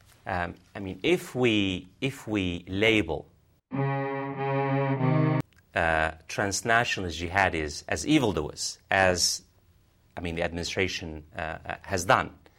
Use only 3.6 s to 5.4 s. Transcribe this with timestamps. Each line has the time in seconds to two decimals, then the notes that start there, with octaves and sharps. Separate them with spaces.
3.72 C#3
4.36 C#3
4.99 C3 D#3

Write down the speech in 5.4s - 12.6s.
uh, transnationalist jihadis as evildoers, as I mean, the administration uh, uh has done,